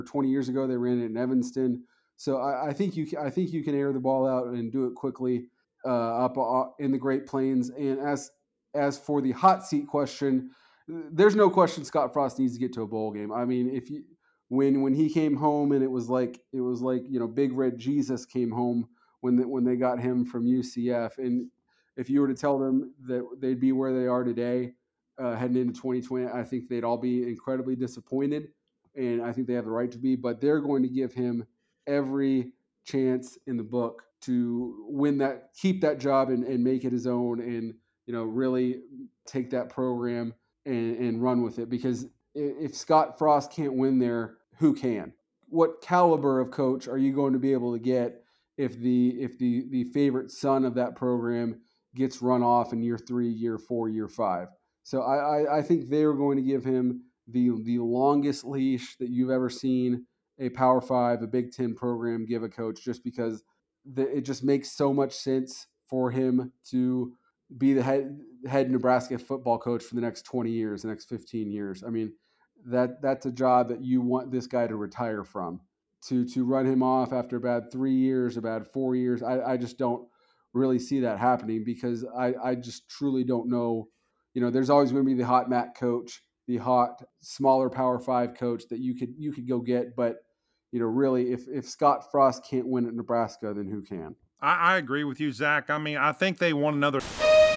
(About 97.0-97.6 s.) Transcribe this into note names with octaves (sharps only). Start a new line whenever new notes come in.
D#5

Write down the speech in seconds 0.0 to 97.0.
20 years ago. They ran it in Evanston. So I, I, think you I think you can air the ball out and do it quickly uh, up uh, in the Great Plains. And as as for the hot seat question, there's no question Scott Frost needs to get to a bowl game. I mean, if you when when he came home and it was like it was like you know Big Red Jesus came home when the, when they got him from UCF, and if you were to tell them that they'd be where they are today, uh, heading into 2020. I think they'd all be incredibly disappointed, and I think they have the right to be. But they're going to give him every chance in the book to win that, keep that job, and, and make it his own, and you know really take that program and, and run with it. Because if Scott Frost can't win there, who can? What caliber of coach are you going to be able to get if the if the the favorite son of that program gets run off in year three, year four, year five? So I, I, I think they're going to give him the the longest leash that you've ever seen a Power Five, a Big Ten program give a coach, just because the, it just makes so much sense for him to be the head head Nebraska football coach for the next 20 years, the next 15 years. I mean, that that's a job that you want this guy to retire from. To to run him off after about three years, about four years, I, I just don't really see that happening because I, I just truly don't know you know, there's always going to be the hot MAC coach, the hot smaller Power Five coach that you could you could go get. But you know, really, if if Scott Frost can't win at Nebraska, then who can? I, I agree with you, Zach. I mean, I think they want another